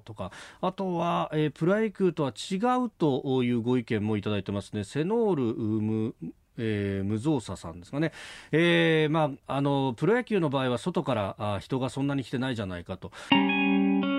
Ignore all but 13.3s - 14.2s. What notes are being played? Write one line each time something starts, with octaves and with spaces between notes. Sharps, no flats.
G3 C#4 A#5
G#5
C#4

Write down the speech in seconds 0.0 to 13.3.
とか、あとは、えー、プロ野球とは違うというご意見もいただいてますね。セノールムえー、無造作さんですかね、えーまあ、あのプロ野球の場合は外からあ人がそんなに来てないじゃないかと